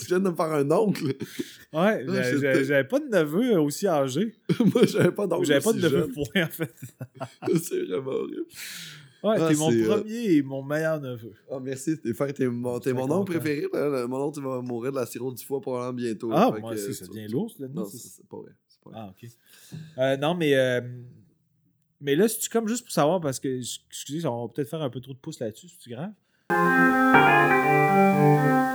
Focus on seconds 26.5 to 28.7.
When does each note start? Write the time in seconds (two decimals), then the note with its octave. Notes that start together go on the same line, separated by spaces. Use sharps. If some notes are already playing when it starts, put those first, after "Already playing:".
Already playing: F3 G#4 C5
26.65 C4
26.90 C4
27.14 D3 G4 A#4
27.27 F4 G#4
27.39 C4
27.51 G4
27.63 D3 G4
27.88 G3
28.13 D3
28.37 C4